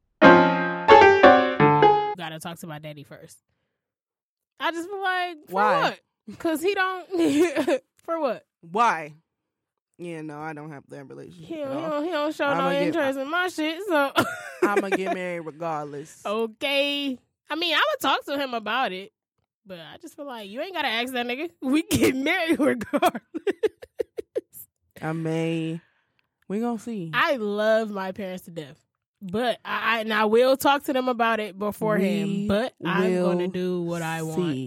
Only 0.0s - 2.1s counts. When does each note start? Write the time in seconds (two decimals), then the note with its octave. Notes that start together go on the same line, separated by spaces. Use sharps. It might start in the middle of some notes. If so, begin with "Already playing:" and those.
0.22 F3 C4 C#4 D#4
0.88 G#4 A4 C#5 A5
1.01 G4
1.23 C4 F#4 C#5 D5
1.60 D3
1.82 G#4